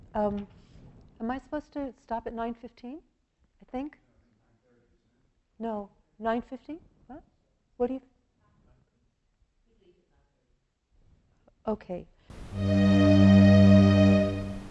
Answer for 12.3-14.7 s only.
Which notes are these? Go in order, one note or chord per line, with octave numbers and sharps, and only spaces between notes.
G2 D#5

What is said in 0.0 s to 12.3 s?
Um, Am I supposed to stop at 9:15? I think. No, 9:15. What? What do you? Okay.